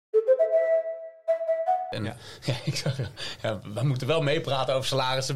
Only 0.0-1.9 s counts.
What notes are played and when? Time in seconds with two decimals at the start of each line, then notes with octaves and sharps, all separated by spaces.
0.13 A4
0.27 C5
0.39 E5
0.52 E5
1.28 E5
1.47 E5
1.66 F#5